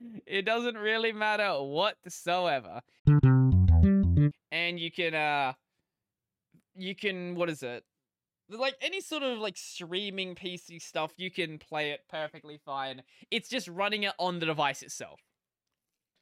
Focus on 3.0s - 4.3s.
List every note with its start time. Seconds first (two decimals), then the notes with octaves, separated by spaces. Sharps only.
3.07 D3
3.23 C3
3.52 F#2
3.68 E2
3.83 G3
4.03 F2
4.17 D3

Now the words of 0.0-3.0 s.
It doesn't really matter whatsoever.